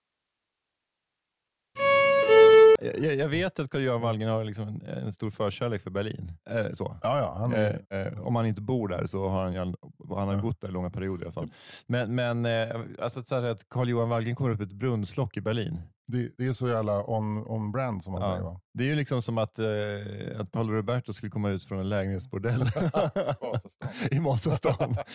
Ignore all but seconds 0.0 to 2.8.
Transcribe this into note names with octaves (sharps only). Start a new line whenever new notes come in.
C#5
A4